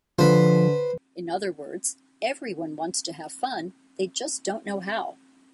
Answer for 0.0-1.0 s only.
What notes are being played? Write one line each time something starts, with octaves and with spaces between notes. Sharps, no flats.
D3 F3 B4 C5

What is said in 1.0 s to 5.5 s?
In other words, everyone wants to have fun, they just don't know how.